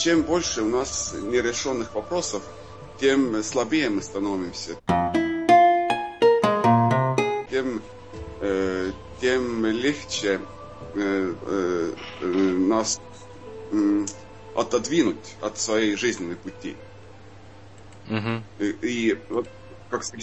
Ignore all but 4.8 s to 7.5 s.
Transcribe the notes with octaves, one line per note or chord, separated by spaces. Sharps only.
F2
E4
F4
G#5
A#4
G#3
A#2
C3
G#4